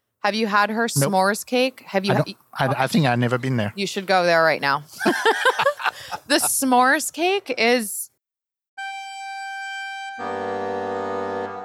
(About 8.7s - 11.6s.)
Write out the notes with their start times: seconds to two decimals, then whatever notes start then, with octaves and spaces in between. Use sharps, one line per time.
8.78 G5 G6
10.19 G2 A#3 B3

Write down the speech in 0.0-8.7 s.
Have you had her Nope. s'mores cake? Have you? I, don't, I, I think I've never been there. You should go there right now. the s'mores cake is,